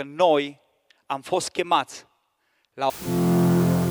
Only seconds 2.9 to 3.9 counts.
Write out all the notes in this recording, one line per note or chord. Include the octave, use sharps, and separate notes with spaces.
F1 F2 C3 F3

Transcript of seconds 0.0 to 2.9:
noi am fost chemați la